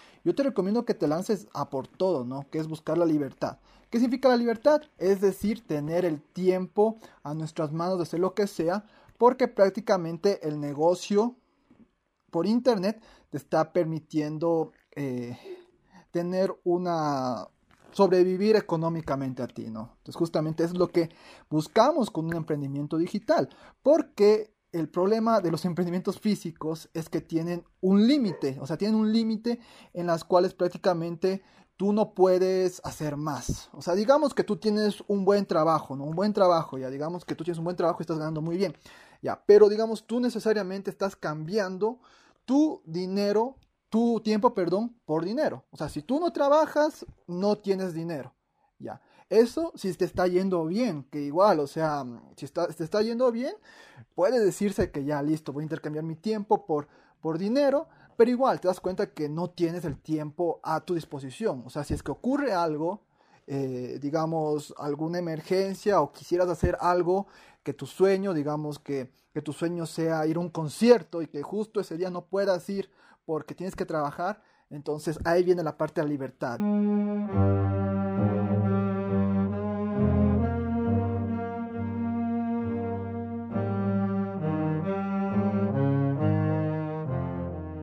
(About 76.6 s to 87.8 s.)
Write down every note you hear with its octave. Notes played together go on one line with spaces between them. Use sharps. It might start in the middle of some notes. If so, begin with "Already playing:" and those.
Already playing: G#3
G2 G3
G#2
G3
G2
G#3
F2 C3
A#3
G2
A#3
G2 A#3
G2
G#2 G3
G2 D#3
G3
G#2
C#3
G#2 D#3
F2 C3 F3
D#3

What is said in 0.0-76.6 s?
yo te recomiendo que te lances a por todo, ¿no? Que es buscar la libertad. ¿Qué significa la libertad? Es decir, tener el tiempo a nuestras manos de hacer lo que sea, porque prácticamente el negocio por internet te está permitiendo eh, tener una sobrevivir económicamente a ti, ¿no? Entonces justamente es lo que buscamos con un emprendimiento digital, porque el problema de los emprendimientos físicos es que tienen un límite, o sea, tienen un límite en las cuales prácticamente tú no puedes hacer más. O sea, digamos que tú tienes un buen trabajo, ¿no? Un buen trabajo, ya digamos que tú tienes un buen trabajo y estás ganando muy bien, ya, pero digamos tú necesariamente estás cambiando tu dinero, tu tiempo, perdón, por dinero. O sea, si tú no trabajas, no tienes dinero. Ya. Eso si te está yendo bien, que igual, o sea, si está, te está yendo bien, puede decirse que ya listo, voy a intercambiar mi tiempo por, por dinero, pero igual te das cuenta que no tienes el tiempo a tu disposición. O sea, si es que ocurre algo, eh, digamos, alguna emergencia o quisieras hacer algo que tu sueño, digamos, que, que tu sueño sea ir a un concierto y que justo ese día no puedas ir porque tienes que trabajar, entonces ahí viene la parte de la libertad.